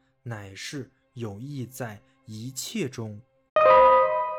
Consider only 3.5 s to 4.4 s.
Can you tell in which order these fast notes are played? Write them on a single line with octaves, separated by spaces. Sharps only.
D#5 D#6 C5 B5